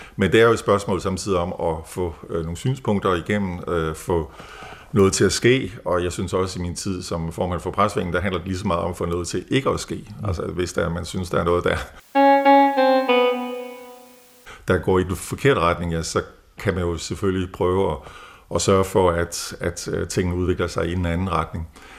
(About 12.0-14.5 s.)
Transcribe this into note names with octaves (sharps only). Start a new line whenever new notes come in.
C#4
C#4
C4
B3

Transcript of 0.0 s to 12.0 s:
Men det er jo et spørgsmål samtidig om at få øh, nogle synspunkter igennem, øh, få noget til at ske, og jeg synes også i min tid som formand for presvingen, der handler det lige så meget om at få noget til ikke at ske. Mm. Altså hvis der, man synes, der er noget, der,